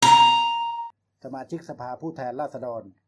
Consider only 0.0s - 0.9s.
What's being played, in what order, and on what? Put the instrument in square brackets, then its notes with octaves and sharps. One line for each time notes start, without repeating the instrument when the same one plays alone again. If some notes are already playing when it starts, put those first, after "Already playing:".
[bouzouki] A#5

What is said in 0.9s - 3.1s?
สมาชิกสภาผู้แทนราษฎร